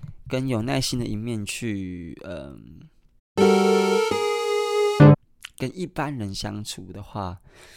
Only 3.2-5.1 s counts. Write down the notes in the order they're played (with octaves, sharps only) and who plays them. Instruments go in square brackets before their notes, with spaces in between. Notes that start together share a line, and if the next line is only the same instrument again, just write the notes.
[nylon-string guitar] G3 F#4 [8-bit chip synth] A4 A#4
[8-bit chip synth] G#4 [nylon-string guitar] A#4
[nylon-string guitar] G#2 D4 G#4 [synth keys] D3